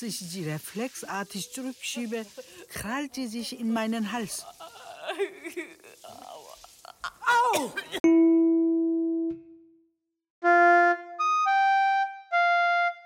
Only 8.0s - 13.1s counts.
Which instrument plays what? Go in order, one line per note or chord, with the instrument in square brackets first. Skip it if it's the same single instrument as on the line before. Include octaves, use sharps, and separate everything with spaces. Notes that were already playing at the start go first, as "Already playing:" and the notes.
[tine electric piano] E4
[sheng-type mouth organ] F4
D#6
G5
F5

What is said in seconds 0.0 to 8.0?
ich sie reflexartig zurückschiebe, krallt sie sich in meinen Hals. Au!